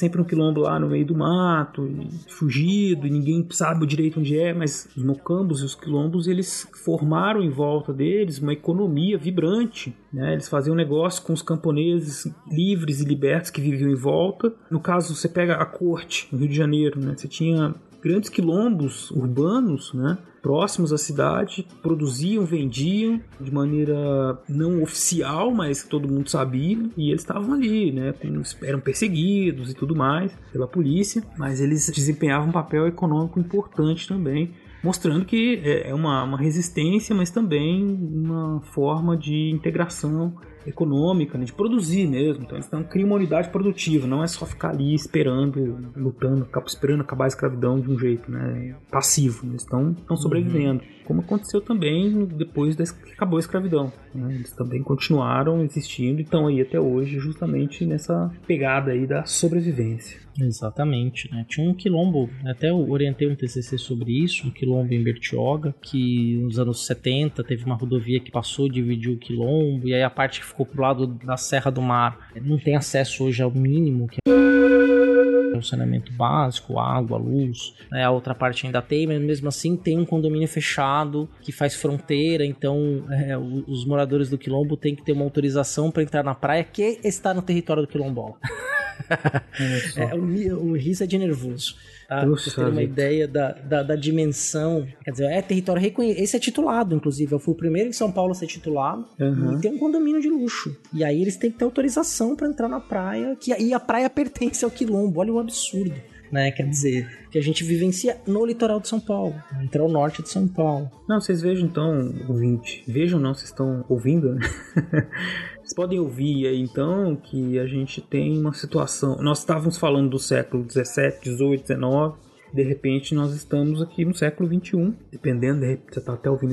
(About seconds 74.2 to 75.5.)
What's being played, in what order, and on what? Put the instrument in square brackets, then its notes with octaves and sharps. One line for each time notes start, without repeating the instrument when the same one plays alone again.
[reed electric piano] C#4 [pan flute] B4